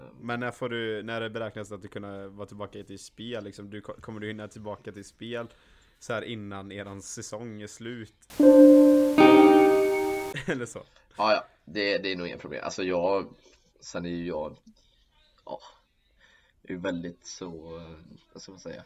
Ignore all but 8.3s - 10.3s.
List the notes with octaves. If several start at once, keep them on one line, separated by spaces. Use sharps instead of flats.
D4 C5
D#4 G4 C#7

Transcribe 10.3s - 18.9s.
Eller så? Ja, ja, det, det är nog inga problem. Alltså jag, sen är ju jag, ja, är ju väldigt så, vad ska man säga?